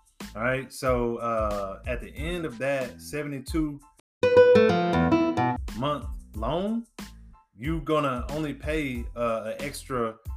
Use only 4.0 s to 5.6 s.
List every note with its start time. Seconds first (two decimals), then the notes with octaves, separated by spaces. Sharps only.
4.23 B4
4.37 B4
4.55 A3
4.69 F3
4.93 E2
5.12 E4
5.37 B2